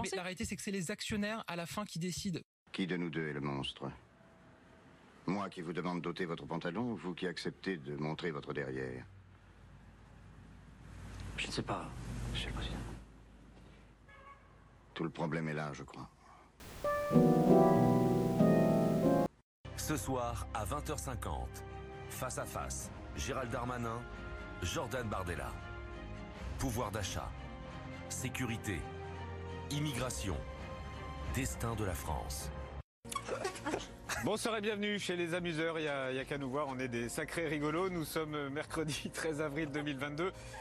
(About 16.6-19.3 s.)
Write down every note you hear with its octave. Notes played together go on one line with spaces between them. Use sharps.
D5
D#3 E3 F#3 A#3 B3
F#3 B3 E4 G4
B2
E3 G3 A3 C4 D#5
C#4 F4 C5